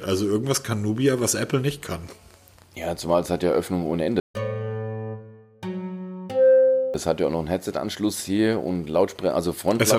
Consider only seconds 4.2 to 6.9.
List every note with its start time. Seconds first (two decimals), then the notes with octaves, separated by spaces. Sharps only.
4.35 A2 C#5
5.63 F#3
6.30 C4